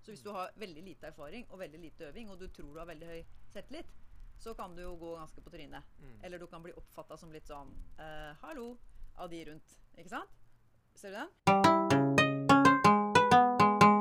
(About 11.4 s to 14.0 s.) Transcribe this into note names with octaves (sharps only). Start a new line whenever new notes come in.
G3
E4
C#3
D#5
C#4
C5
G#3
B4
B3
G#3
G#3